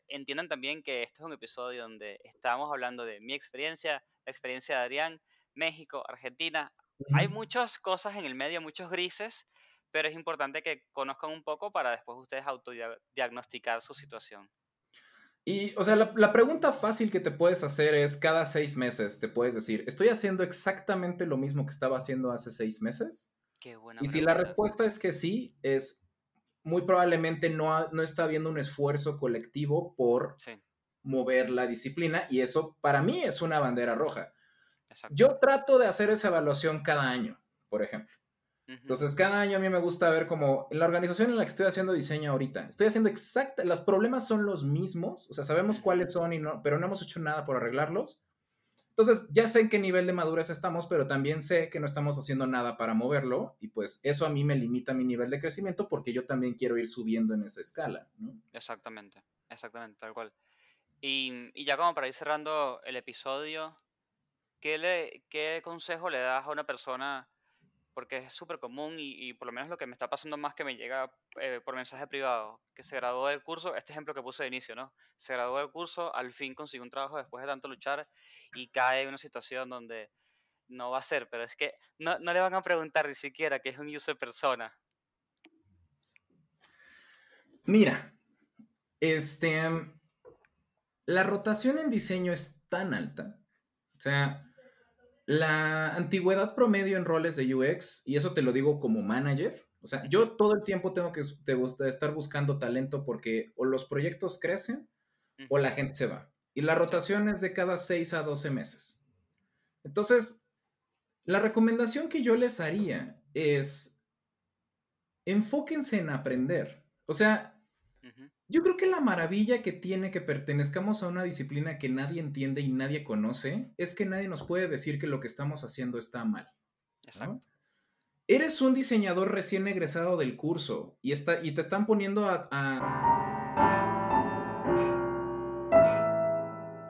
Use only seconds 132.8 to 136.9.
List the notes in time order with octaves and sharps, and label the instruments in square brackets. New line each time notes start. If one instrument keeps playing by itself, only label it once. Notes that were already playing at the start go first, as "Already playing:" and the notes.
Already playing: [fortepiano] D2 C3 G3 D4
[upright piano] A#5
[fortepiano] A#1 A2 G3 [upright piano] A5
[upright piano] A5
[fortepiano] C2 A#2 F3
[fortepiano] A2 E3 A#3 [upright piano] E5